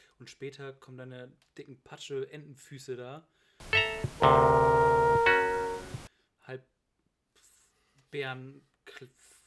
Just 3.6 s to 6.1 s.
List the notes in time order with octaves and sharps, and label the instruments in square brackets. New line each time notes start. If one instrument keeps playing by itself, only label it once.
[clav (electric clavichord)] A4 E5 A#5
[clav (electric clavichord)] D2 C3 [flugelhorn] A#4
[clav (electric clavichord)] C#4 F#4